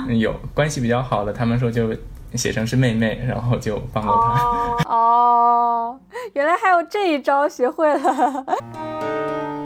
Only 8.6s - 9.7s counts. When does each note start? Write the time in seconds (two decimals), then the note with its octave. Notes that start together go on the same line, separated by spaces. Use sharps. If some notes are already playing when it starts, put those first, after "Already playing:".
Already playing: A#2
8.74 D#4 G4
9.01 D3
9.28 D4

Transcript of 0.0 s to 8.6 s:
有关系比较好的，他们说就。写成是妹妹， 然后就放过她。哦，原来还有这一招，学会了。